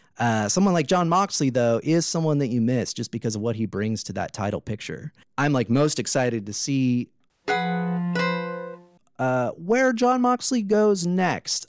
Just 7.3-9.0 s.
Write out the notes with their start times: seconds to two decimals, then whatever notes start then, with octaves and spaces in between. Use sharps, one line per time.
7.48 F3 G#4 B4 F#5
8.15 B4 C5